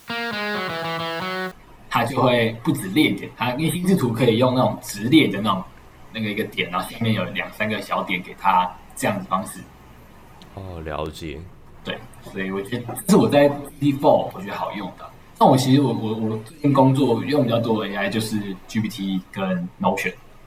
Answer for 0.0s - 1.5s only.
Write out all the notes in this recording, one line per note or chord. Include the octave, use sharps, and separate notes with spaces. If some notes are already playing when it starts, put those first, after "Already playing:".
A#3
G#3
F#3
E3
E3
E3
F#3